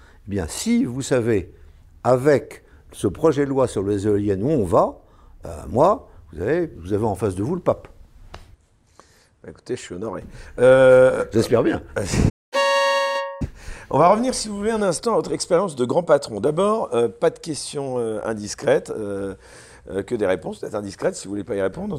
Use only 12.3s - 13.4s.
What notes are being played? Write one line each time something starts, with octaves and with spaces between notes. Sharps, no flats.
C#5 A#5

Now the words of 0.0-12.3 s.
Eh bien, si vous savez, avec ce projet de loi sur les éoliennes où on va, euh, moi, vous avez, vous avez en face de vous le pape. Bah, écoutez, je suis honoré. Euh, J'espère bien.